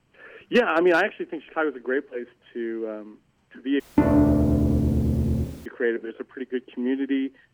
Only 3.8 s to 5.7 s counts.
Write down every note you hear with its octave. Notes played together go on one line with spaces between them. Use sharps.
E1 D2 D4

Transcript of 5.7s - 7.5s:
a creative. There's a pretty good community.